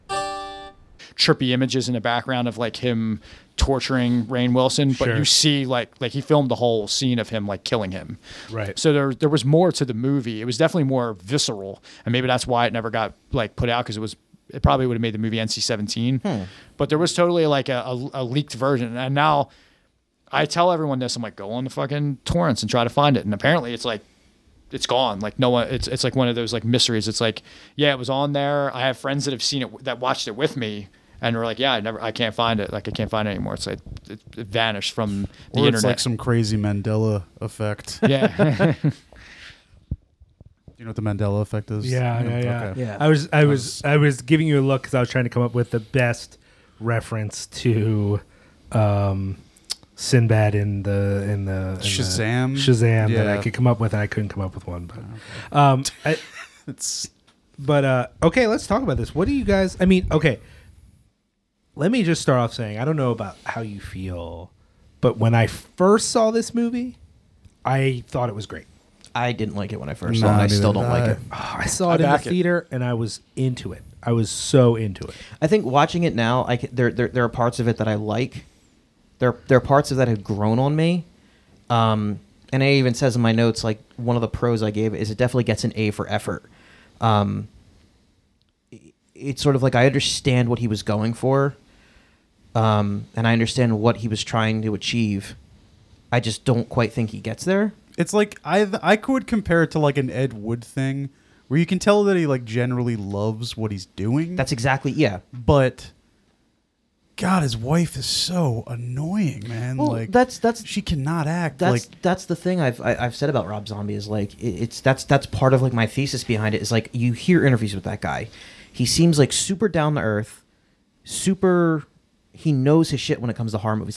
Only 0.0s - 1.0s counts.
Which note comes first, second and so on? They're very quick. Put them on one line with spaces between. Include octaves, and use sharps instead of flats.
G4 D4 D5